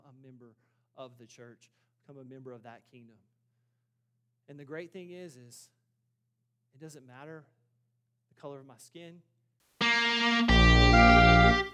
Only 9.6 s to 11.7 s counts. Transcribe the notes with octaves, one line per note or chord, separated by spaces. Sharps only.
A#3
A#1 G4
F5